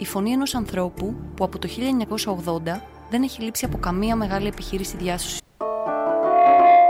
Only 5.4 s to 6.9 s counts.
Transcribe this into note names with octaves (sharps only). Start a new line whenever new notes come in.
A3 D#5
D4 E5 G5 A5
E4 B4
F#4 D#5 F5
C#4 D#4 A4 D#5
F4 A#4 D5 D#5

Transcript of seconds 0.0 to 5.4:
φωνή ενός ανθρώπου που από το 1980 δεν έχει λείψει από καμία μεγάλη επιχείρηση διάσωσης